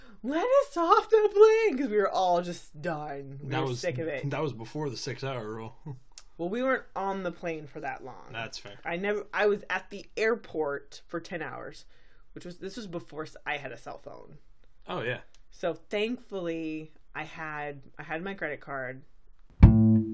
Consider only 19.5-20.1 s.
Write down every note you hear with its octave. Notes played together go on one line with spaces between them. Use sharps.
A2